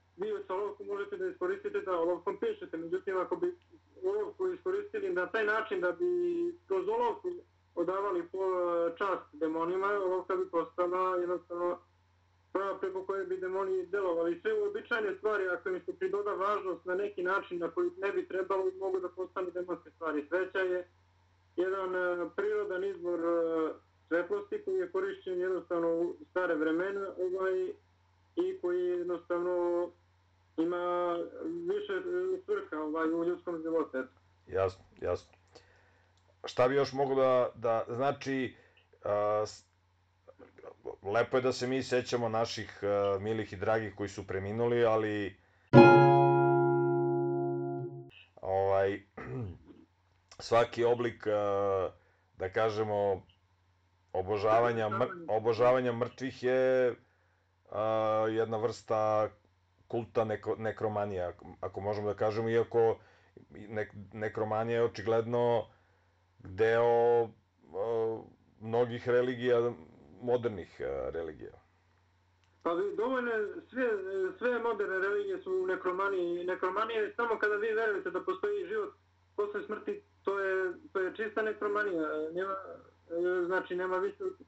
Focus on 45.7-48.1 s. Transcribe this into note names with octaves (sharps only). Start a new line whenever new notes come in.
C#3 F4 G#5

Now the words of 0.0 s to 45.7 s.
vi sa olovkom možete da iskoristite da olovkom pišete, međutim ako bi olovku iskoristili na taj način da bi kroz olovku odavali po e, čast demonima, olovka bi postala jednostavno preko koje bi demoni delovali. Sve uobičajene stvari, ako mi se pridoda važnost na neki način na koji ne bi trebalo, mogu da postanu demonske stvari. Sveća je jedan e, prirodan izbor e, svetlosti koji je korišćen jednostavno u stare vremena ovaj, i koji jednostavno ima više e, svrha ovaj, u ljudskom životu. Jasno, jasno. Šta bi još moglo da, da znači, uh, lepo je da se mi sećamo naših uh, milih i dragih koji su preminuli, ali